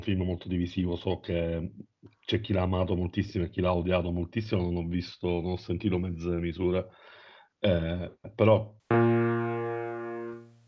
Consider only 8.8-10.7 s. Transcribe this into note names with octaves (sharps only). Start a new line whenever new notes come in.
A#2 A#3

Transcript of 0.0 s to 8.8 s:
film molto divisivo, so che c'è chi l'ha amato moltissimo e chi l'ha odiato moltissimo, non ho visto, non ho sentito mezze misure. Eh, però,